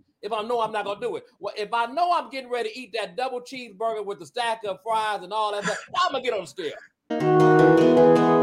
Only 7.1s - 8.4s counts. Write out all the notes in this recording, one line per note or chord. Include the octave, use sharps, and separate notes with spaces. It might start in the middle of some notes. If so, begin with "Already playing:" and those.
Already playing: A#3 D#4
D#3 F#4
A#3 D#4
E3
G#3 B3
E3 G#4
G#3 B3